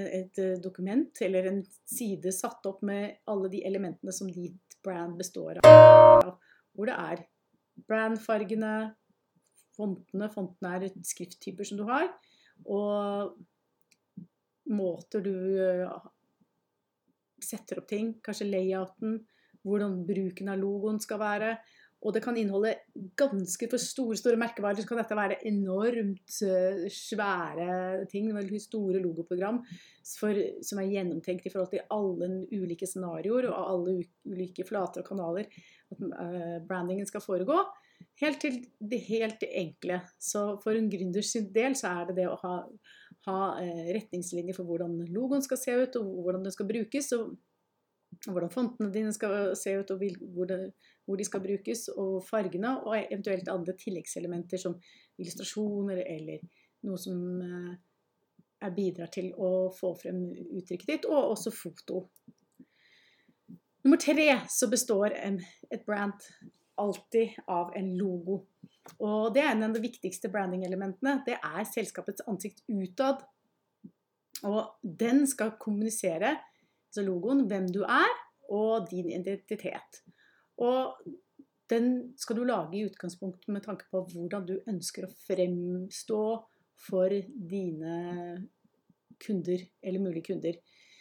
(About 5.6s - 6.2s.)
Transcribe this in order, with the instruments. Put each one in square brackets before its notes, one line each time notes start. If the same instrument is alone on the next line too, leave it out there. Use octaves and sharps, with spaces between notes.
[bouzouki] A#2 D#4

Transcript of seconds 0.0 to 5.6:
et, dokument eller en side satt opp med alle de elementene som ditt brand består